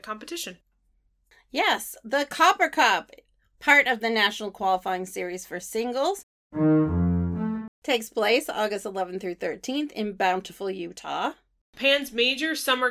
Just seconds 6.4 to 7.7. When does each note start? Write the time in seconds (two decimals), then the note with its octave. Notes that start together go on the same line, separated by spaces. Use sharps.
6.55 D#3
6.87 F2
7.35 A3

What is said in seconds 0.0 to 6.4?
competition. Yes, the Copper Cup, part of the National Qualifying Series for Singles,